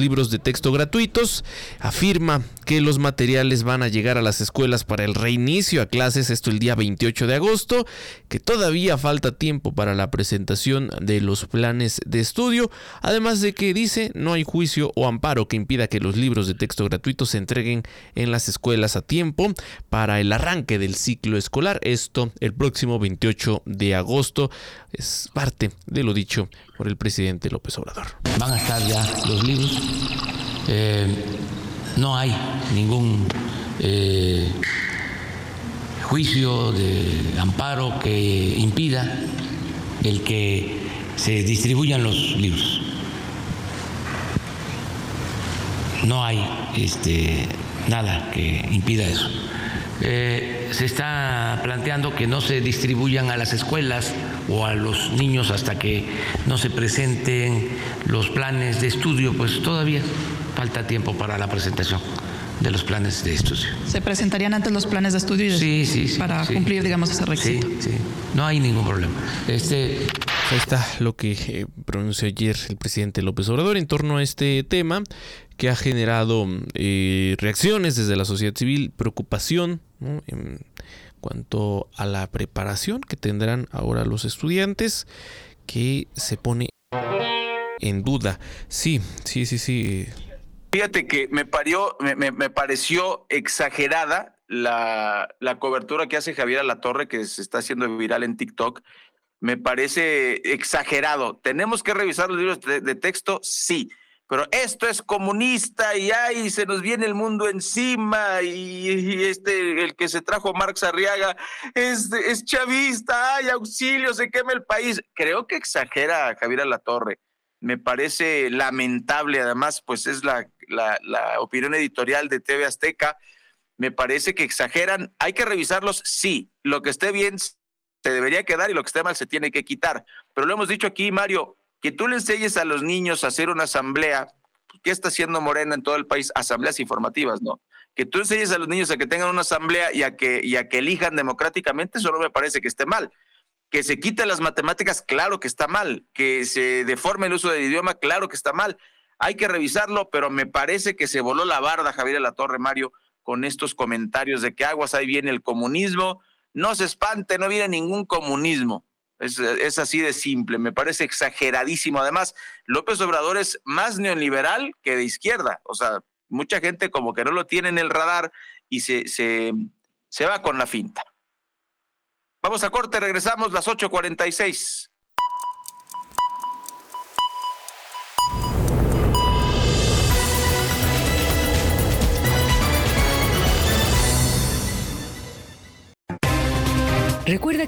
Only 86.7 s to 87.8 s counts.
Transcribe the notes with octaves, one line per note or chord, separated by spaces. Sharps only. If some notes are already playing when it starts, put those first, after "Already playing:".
B2
A#2
G3
A#3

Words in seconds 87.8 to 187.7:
en duda. Sí, sí, sí, sí. Fíjate que me, parió, me, pareció exagerada la, la, cobertura que hace Javier Alatorre, que se está haciendo viral en TikTok. Me parece exagerado. ¿Tenemos que revisar los libros de texto? Sí pero esto es comunista y ahí se nos viene el mundo encima y, este, el que se trajo Marx Arriaga es, es chavista, ay, auxilio, se quema el país. Creo que exagera Javier Torre. Me parece lamentable, además, pues es la, la, la opinión editorial de TV Azteca. Me parece que exageran. Hay que revisarlos, sí. Lo que esté bien se debería quedar y lo que esté mal se tiene que quitar. Pero lo hemos dicho aquí, Mario, que tú le enseñes a los niños a hacer una asamblea, ¿qué está haciendo Morena en todo el país? Asambleas informativas, ¿no? Que tú enseñes a los niños a que tengan una asamblea y a que, elijan democráticamente, eso no me parece que esté mal. Que se quite las matemáticas, claro que está mal. Que se deforme el uso del idioma, claro que está mal. Hay que revisarlo, pero me parece que se voló la barda Javier la Torre Mario con estos comentarios de que aguas ahí viene el comunismo. No se espante, no viene ningún comunismo. Es, así de simple, me parece exageradísimo. Además, López Obrador es más neoliberal que de izquierda. O sea, mucha gente como que no lo tiene en el radar y se, se, se va con la finta. Vamos a corte, regresamos las 8.46. Recuerda